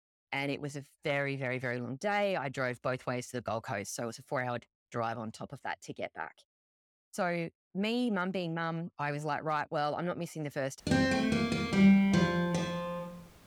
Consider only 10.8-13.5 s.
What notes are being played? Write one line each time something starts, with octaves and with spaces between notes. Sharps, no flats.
D4
C4
A3
A#3
A#3
G3
F3
F3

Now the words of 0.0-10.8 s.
and it was a very, very, very long day. I drove both ways to the Gold Coast. So it was a four hour drive on top of that to get back. So me, mum being mum, I was like, right, well, I'm not missing the first